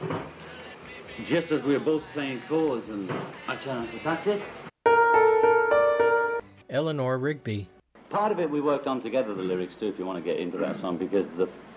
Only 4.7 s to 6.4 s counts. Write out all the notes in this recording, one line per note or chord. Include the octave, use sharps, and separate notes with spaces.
A#4
A4
A#4
D5
A#4